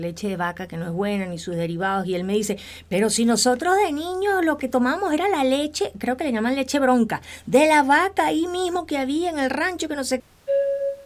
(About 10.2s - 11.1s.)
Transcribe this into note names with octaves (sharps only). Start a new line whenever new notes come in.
C#5